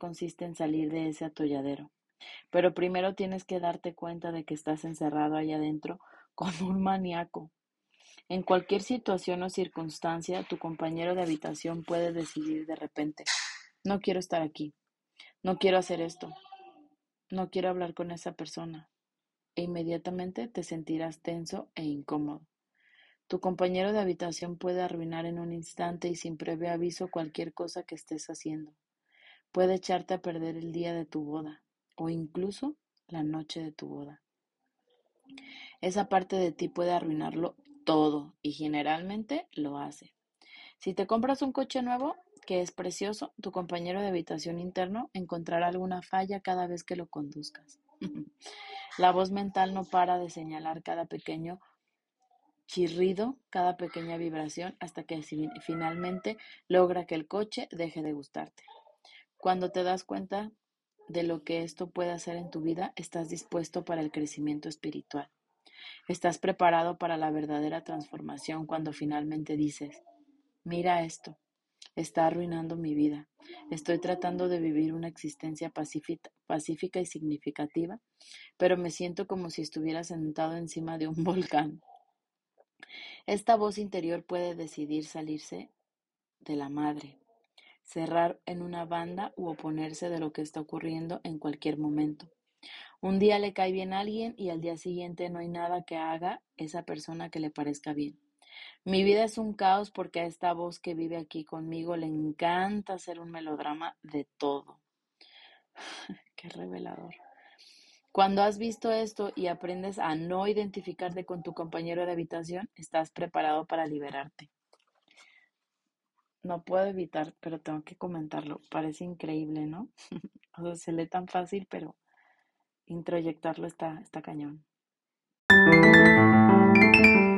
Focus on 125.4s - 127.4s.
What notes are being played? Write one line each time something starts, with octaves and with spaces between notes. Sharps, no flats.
G3 A6
E3
C7
A3 B6
A6
A3
B6
A2
A2
G3
A2
D7
A3 C7
A3 E7
D7
G3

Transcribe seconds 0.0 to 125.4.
consiste en salir de ese atolladero. Pero primero tienes que darte cuenta de que estás encerrado ahí adentro como un maníaco. En cualquier situación o circunstancia, tu compañero de habitación puede decidir de repente, no quiero estar aquí, no quiero hacer esto, no quiero hablar con esa persona, e inmediatamente te sentirás tenso e incómodo. Tu compañero de habitación puede arruinar en un instante y sin previo aviso cualquier cosa que estés haciendo. Puede echarte a perder el día de tu boda o incluso la noche de tu boda. Esa parte de ti puede arruinarlo todo y generalmente lo hace. Si te compras un coche nuevo, que es precioso, tu compañero de habitación interno encontrará alguna falla cada vez que lo conduzcas. La voz mental no para de señalar cada pequeño chirrido, cada pequeña vibración, hasta que finalmente logra que el coche deje de gustarte. Cuando te das cuenta de lo que esto puede hacer en tu vida, estás dispuesto para el crecimiento espiritual. Estás preparado para la verdadera transformación cuando finalmente dices, mira esto, está arruinando mi vida. Estoy tratando de vivir una existencia pacífica y significativa, pero me siento como si estuviera sentado encima de un volcán. Esta voz interior puede decidir salirse de la madre, cerrar en una banda u oponerse de lo que está ocurriendo en cualquier momento. Un día le cae bien a alguien y al día siguiente no hay nada que haga esa persona que le parezca bien. Mi vida es un caos porque a esta voz que vive aquí conmigo le encanta hacer un melodrama de todo. Qué revelador. Cuando has visto esto y aprendes a no identificarte con tu compañero de habitación, estás preparado para liberarte. No puedo evitar, pero tengo que comentarlo. Parece increíble, ¿no? o sea, se lee tan fácil, pero introyectarlo está, está cañón.